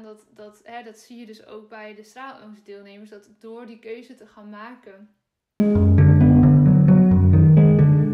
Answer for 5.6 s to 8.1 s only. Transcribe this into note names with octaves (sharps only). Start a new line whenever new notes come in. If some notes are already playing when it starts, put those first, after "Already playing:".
Already playing: G#3
F#2
D3
B3
D3
F#3
F#3
F#2
D#3
G#3
D3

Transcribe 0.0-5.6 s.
Dat, dat, hè, dat zie je dus ook bij de straalangstdeelnemers. Dat door die keuze te gaan maken,